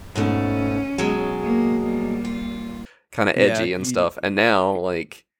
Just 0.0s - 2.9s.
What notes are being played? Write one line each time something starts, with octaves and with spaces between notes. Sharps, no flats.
G#2 B2 A3 C#4
B2 F#3 G#3
A#3
G3 A#3
F4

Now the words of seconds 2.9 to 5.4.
kind of Yeah, edgy and you- stuff. And now, like